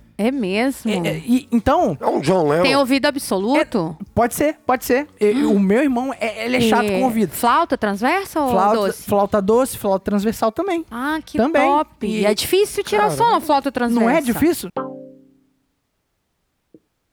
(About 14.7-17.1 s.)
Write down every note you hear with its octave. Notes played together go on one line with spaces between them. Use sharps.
D3 G3 C4